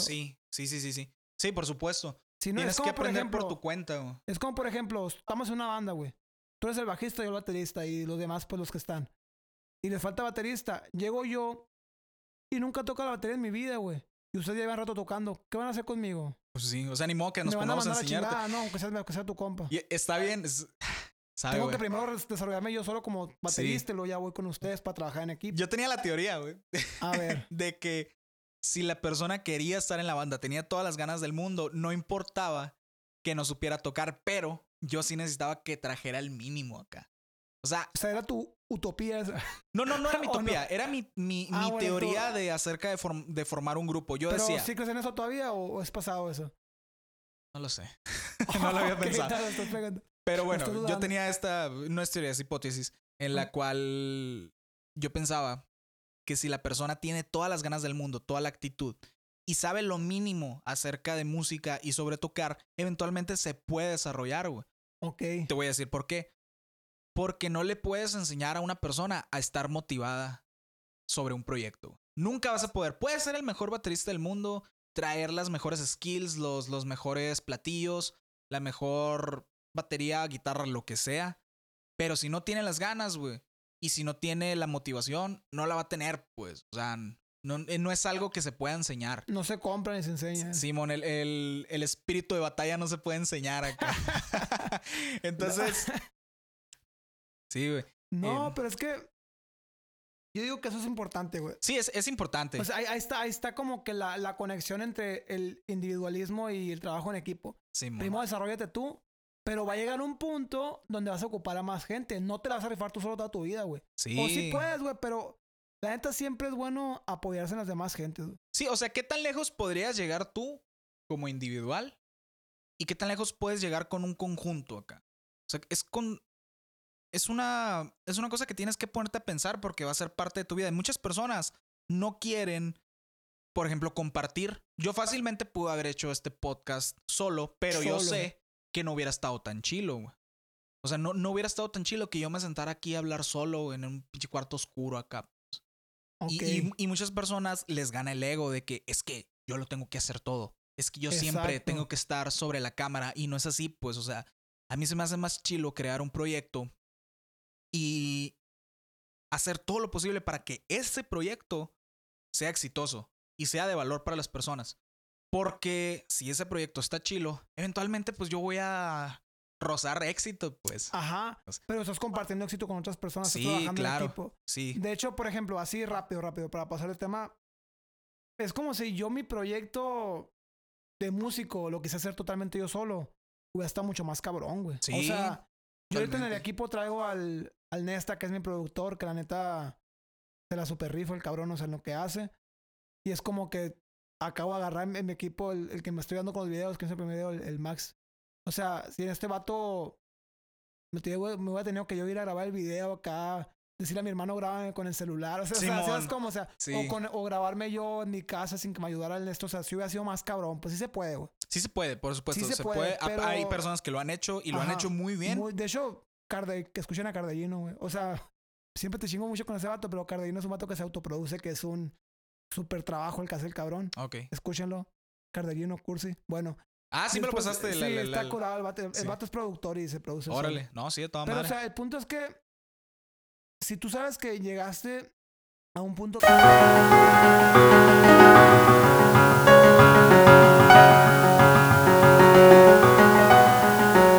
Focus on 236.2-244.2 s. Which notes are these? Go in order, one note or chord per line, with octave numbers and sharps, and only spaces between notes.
D#5
G#3 F#5
B2 F#5
D#5
G#3
G#3
B2 G#4
G#3 F#4
G#4
G#3
G#3
B2
G#3
G#3
G#3 D#4
G#3 F#4
B2
B2
B2
C#3
G#3
C#3
C#3
G#3 C#5
G#3
C#3
G#3
F#3
C#3
C#3
C#3
F#5
C#3 D#5
C#3
C#3
F#3
C#3
C#3
C#3
F#3
C#3
F#3
F#3
F#3
G#3
B2
G#3
G#3 D#5
B2 F#5
B2
G#3
G#3
F#3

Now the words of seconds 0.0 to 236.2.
Sí, sí, sí, sí, sí. Sí, por supuesto. Si no, Tienes es como, que aprender por ejemplo, por tu cuenta. güey. es como, por ejemplo, estamos en una banda, güey. Tú eres el bajista y yo el baterista y los demás, pues los que están. Y les falta baterista. Llego yo y nunca toco la batería en mi vida, güey. Y ustedes llevan rato tocando. ¿Qué van a hacer conmigo? Pues sí, o sea, ni modo que nos pongamos a, a enseñarte. chingada, no, aunque sea, aunque sea tu compa. Y está bien. es- Sabe, Tengo güey. que primero des- desarrollarme yo solo como baterista y luego ya voy con ustedes para trabajar en equipo. Yo tenía la teoría, güey, A ver. de que si la persona quería estar en la banda, tenía todas las ganas del mundo, no importaba que no supiera tocar, pero yo sí necesitaba que trajera el mínimo acá. O sea, O sea, era tu utopía esa. no, no, no era mi utopía, era mi, mi, Ah, mi bueno, teoría de acerca de, form- de formar un grupo. Yo Pero decía, ¿sí crees en eso todavía o, es pasado eso? no lo sé, no lo había pensado. Pero bueno, yo tenía esta, no es teoría, es hipótesis, en la Ah. cual yo pensaba que si la persona tiene todas las ganas del mundo, toda la actitud, y sabe lo mínimo acerca de música y sobre tocar, eventualmente se puede desarrollar, güey. Ok. Te voy a decir por qué. Porque no le puedes enseñar a una persona a estar motivada sobre un proyecto. güey. Nunca vas a poder. Puedes ser el mejor baterista del mundo, traer las mejores skills, los, los mejores platillos, la mejor batería, guitarra, lo que sea. Pero si no tiene las ganas, güey, y si no tiene la motivación, no la va a tener, pues. O sea, no, no es algo que se pueda enseñar. No se compra ni se enseña. Simón, el, el- el espíritu de batalla no se puede enseñar acá. Entonces, sí, güey. No, Eh, pero es que yo digo que eso es importante, güey. Sí, es, es importante. Pues ahí, ahí está, ahí está como que la, la conexión entre el individualismo y el trabajo en equipo. Simón. Primero desarrollate tú, pero va a llegar un punto donde vas a ocupar a más gente. No te la vas a rifar tú solo toda tu vida, güey. sí. O sí puedes, güey, pero la neta siempre es bueno apoyarse en las demás gentes. güey. Sí, o sea, ¿qué tan lejos podrías llegar tú como individual? ¿Y qué tan lejos puedes llegar con un conjunto acá? O sea, es con. Es una. Es una cosa que tienes que ponerte a pensar porque va a ser parte de tu vida. Y muchas personas no quieren, por ejemplo, compartir. Yo fácilmente pude haber hecho este podcast solo, pero yo sé que no hubiera estado tan chilo, güey. O sea, no, no hubiera estado tan chilo que yo me sentara aquí a hablar solo en un pinche cuarto oscuro acá. Y- Ok. Y, y muchas personas les gana el ego de que es que yo lo tengo que hacer todo. Es que yo siempre tengo que estar sobre la cámara y no es así, pues, o sea, a mí se me hace más chilo crear un proyecto y hacer todo lo posible para que ese proyecto sea exitoso y sea de valor para las personas. Porque si ese proyecto está chilo, eventualmente pues yo voy a rozar éxito, pues. Ajá. Pero estás compartiendo éxito con otras personas. Sí, estás trabajando claro. en equipo. Sí, De hecho, por ejemplo, así rápido, rápido, para pasar el tema. Es como si yo mi proyecto de músico lo quise hacer totalmente yo solo. Hubiera estado mucho más cabrón, güey. Sí, O sea, yo ahorita en el equipo traigo al, al Nesta, que es mi productor, que la neta se la super rifa el cabrón, o sea, en lo que hace. Y es como que acabo de agarrar en, en mi equipo el, el que me estoy dando con los videos, que es el primer video, el, el Max. O sea, si en este vato me, tuve- me hubiera tenido que yo ir a grabar el video acá, decirle a mi hermano grábame con el celular, o sea, o sea, Simón. ¿sabes cómo? O sea, Sí. o, con- o grabarme yo en mi casa sin que me ayudara el esto, o sea, si hubiera sido más cabrón, pues sí se puede, güey. sí se puede, por supuesto. Sí se se, puede, puede. Ha- pero- Hay personas que lo han hecho y lo han Ajá. hecho muy bien. Muy- de hecho, Carde, que escuchen a Cardellino, güey. O sea, siempre te chingo mucho con ese vato, pero Cardellino es un vato que se autoproduce, que es un súper trabajo el que hace el cabrón. Ok. Escúchenlo. Cardellino, Cursi. Bueno. Ah, sí me lo pasaste. Sí, la- la- está la- curado. El vato, el vato es productor y se produce. solo. Órale. No, sí, de toda Pero, o sea, el punto es que si tú sabes que llegaste a un punto